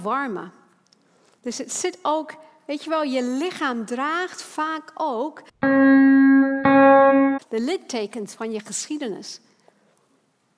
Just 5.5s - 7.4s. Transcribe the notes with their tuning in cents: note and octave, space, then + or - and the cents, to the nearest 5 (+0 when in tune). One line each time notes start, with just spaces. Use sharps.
C#4 -40
C#4 -25